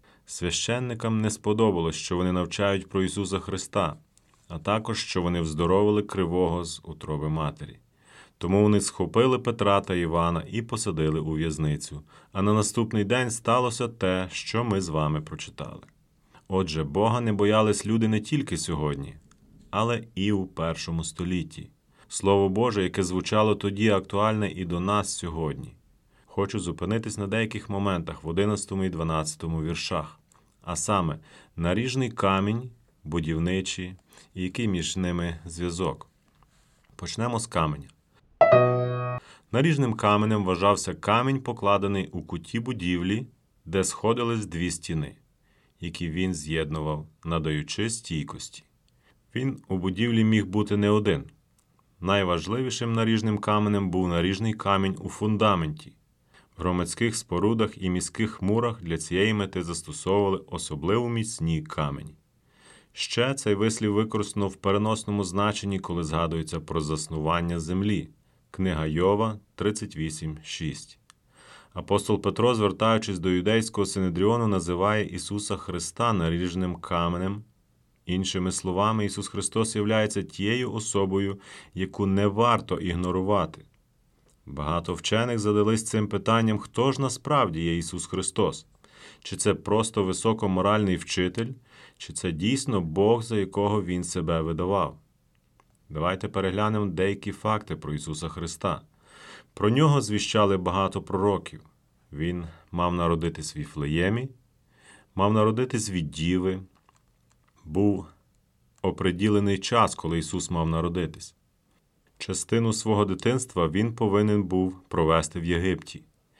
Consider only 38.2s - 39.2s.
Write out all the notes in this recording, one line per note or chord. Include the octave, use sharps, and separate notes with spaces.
E5
B2 D#5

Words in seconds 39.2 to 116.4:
Наріжним каменем вважався камінь, покладений у куті будівлі, де сходились дві стіни, які він з'єднував, надаючи стійкості. Він у будівлі міг бути не один. Найважливішим наріжним каменем був наріжний камінь у фундаменті. В громадських спорудах і міських мурах для цієї мети застосовували особливо міцні камені. Ще цей вислів використано в переносному значенні, коли згадується про заснування землі. Книга Йова 38.6. Апостол Петро, звертаючись до юдейського синедріону, називає Ісуса Христа наріжним каменем. Іншими словами, Ісус Христос являється тією особою, яку не варто ігнорувати. Багато вчених задались цим питанням, хто ж насправді є Ісус Христос? Чи це просто високоморальний вчитель, чи це дійсно Бог, за якого Він себе видавав? Давайте переглянемо деякі факти про Ісуса Христа. Про нього звіщали багато пророків. Він мав народитись в Віфлеємі, мав народитись від Діви, був оприділений час, коли Ісус мав народитись. Частину свого дитинства він повинен був провести в Єгипті.